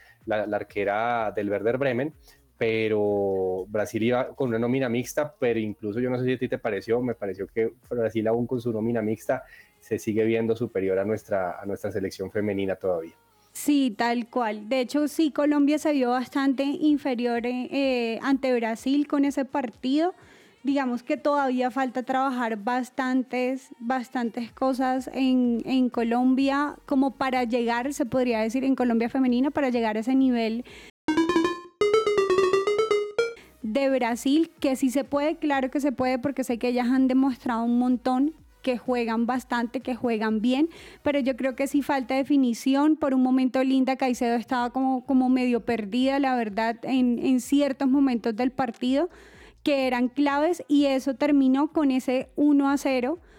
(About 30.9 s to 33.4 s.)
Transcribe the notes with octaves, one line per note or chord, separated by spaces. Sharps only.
D#4
E4
F4
E4
F4
G#4
A4
G#4
G4
F#4
G4
F#4
G4
G#4
A4
G#4
A#4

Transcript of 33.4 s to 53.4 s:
de Brasil, que sí se puede, claro que se puede, porque sé que ellas han demostrado un montón que juegan bastante, que juegan bien, pero yo creo que sí falta definición. Por un momento Linda Caicedo estaba como, como medio perdida, la verdad, en, en ciertos momentos del partido que eran claves y eso terminó con ese 1 a 0